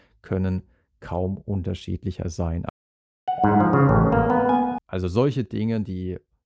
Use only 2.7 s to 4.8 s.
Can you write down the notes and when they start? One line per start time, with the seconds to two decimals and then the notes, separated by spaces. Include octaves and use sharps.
3.28 F#5
3.44 G#2
3.60 F3
3.73 C#3
3.89 A1
4.12 A#3
4.30 B3
4.49 G#5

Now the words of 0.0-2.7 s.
können kaum unterschiedlicher sein.